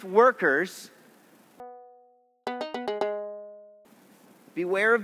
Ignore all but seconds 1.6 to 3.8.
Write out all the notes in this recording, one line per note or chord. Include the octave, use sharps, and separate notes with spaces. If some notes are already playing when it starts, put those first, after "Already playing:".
Already playing: B3
B3
D#4
B3
G#3
G#3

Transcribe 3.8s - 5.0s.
Beware of